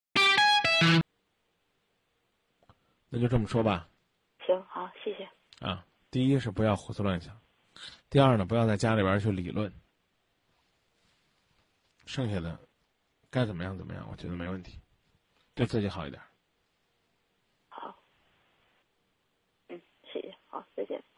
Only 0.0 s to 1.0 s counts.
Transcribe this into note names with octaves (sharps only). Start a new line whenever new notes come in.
G4
G#5
E5
E3